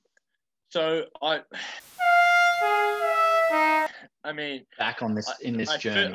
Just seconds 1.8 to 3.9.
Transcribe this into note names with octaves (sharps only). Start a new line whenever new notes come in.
F5
G#4
E5
D#4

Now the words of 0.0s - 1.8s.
So I,